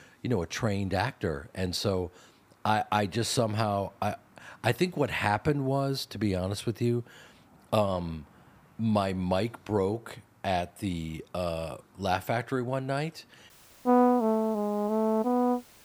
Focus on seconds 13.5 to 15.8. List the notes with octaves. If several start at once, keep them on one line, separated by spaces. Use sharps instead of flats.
B3
A3
G#3
A3
B3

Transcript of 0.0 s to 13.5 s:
you know a trained actor and so I I just somehow I I think what happened was to be honest with you um, my mic broke at the uh, Laugh Factory one night